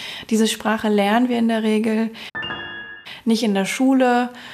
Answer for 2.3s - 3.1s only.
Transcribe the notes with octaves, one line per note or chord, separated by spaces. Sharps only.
A6
F7
G#6